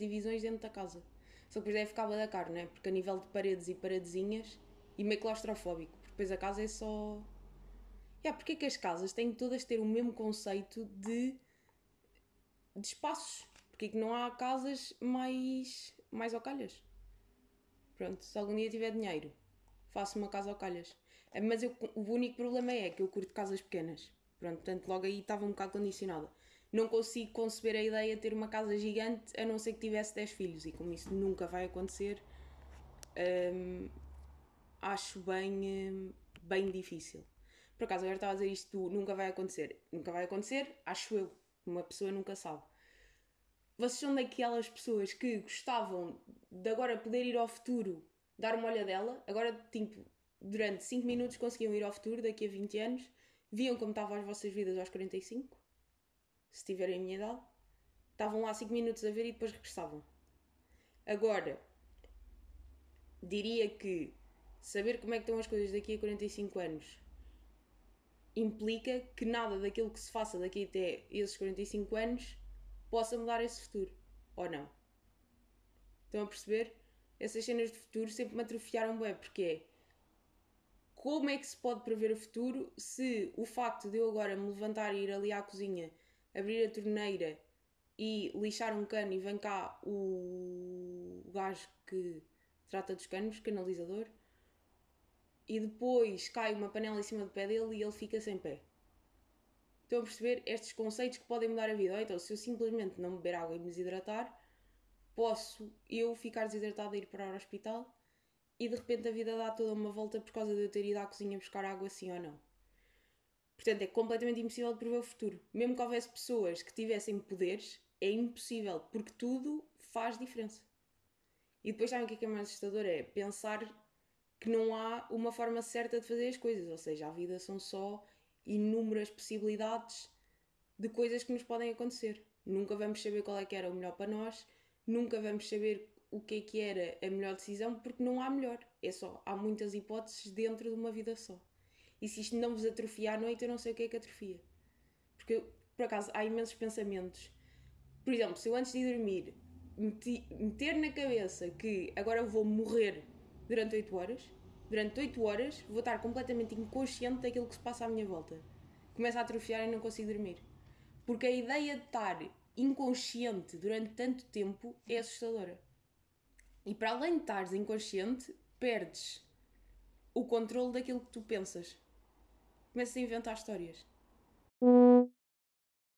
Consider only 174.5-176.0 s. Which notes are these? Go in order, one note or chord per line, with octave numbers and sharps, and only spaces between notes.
B3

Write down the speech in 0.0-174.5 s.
divisões dentro da casa. Só que depois deve ficar da cara, não é? Porque a nível de paredes e paredezinhas, e meio claustrofóbico, porque depois a casa é só. Yeah, porque é que as casas têm todas ter o mesmo conceito de, de espaços? Porque é que não há casas mais, mais ocalhas? Pronto, se algum dia tiver dinheiro, faço uma casa ao calhas. Eh, mas eu, o único problema é que eu curto casas pequenas. Pronto, portanto, logo aí estava um bocado condicionada. Não consigo conceber a ideia de ter uma casa gigante a não ser que tivesse 10 filhos. E como isso nunca vai acontecer, hum, acho bem, hum, bem difícil. Por acaso, agora estava a dizer isto nunca vai acontecer. Nunca vai acontecer, acho eu. Uma pessoa nunca sabe. Vocês são daquelas pessoas que gostavam de agora poder ir ao futuro, dar uma olhadela, agora, tipo, durante 5 minutos conseguiam ir ao futuro, daqui a 20 anos, viam como estavam as vossas vidas aos 45, se tiverem a minha idade, estavam lá 5 minutos a ver e depois regressavam. Agora, diria que saber como é que estão as coisas daqui a 45 anos implica que nada daquilo que se faça daqui até esses 45 anos possa mudar esse futuro. Ou não. Estão a perceber? Essas cenas de futuro sempre me atrofiaram bem, porque é como é que se pode prever o futuro se o facto de eu agora me levantar e ir ali à cozinha, abrir a torneira e lixar um cano e vem cá o, gajo que trata dos canos, canalizador, e depois cai uma panela em cima do pé dele e ele fica sem pé. Estão a perceber estes conceitos que podem mudar a vida. Ou então, se eu simplesmente não beber água e me desidratar, posso eu ficar desidratado e ir para o hospital e de repente a vida dá toda uma volta por causa de eu ter ido à cozinha buscar água assim ou não. Portanto, é completamente impossível de prever o futuro. Mesmo que houvesse pessoas que tivessem poderes, é impossível, porque tudo faz diferença. E depois sabem o que é, é mais assustador? É pensar que não há uma forma certa de fazer as coisas, ou seja, a vida são só inúmeras possibilidades de coisas que nos podem acontecer. Nunca vamos saber qual é que era o melhor para nós, nunca vamos saber o que é que era a melhor decisão, porque não há melhor. É só, há muitas hipóteses dentro de uma vida só. E se isto não vos atrofia à noite, eu não sei o que é que atrofia. Porque, por acaso, há imensos pensamentos. Por exemplo, se eu antes de dormir meter na cabeça que agora vou morrer durante 8 horas, durante 8 horas vou estar completamente inconsciente daquilo que se passa à minha volta. Começa a atrofiar e não consigo dormir. Porque a ideia de estar inconsciente durante tanto tempo é assustadora. E para além de estares inconsciente, perdes o controle daquilo que tu pensas. Começas a inventar histórias.